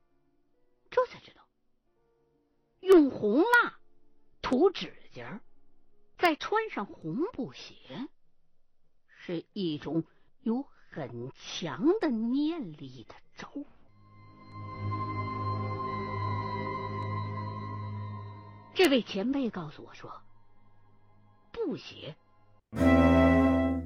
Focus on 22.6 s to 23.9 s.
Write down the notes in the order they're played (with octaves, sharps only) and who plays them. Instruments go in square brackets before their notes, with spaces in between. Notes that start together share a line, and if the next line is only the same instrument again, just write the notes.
[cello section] E2 E5 [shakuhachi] C4